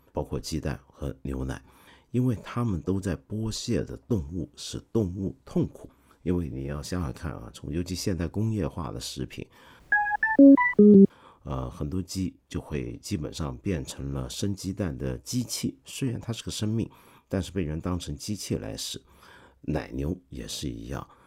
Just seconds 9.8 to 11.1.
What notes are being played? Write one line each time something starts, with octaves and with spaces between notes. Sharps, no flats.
G#5
A5
C#4
B5
G#3
G3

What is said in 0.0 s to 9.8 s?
包括鸡蛋和牛奶，因为它们都在剥削的动物，使动物痛苦。因为你要想想看啊，从尤其现代工业化的食品，